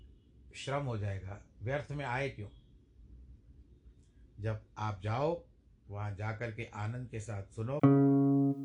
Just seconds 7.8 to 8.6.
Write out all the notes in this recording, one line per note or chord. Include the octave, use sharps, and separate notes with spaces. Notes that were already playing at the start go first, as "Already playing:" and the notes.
C#3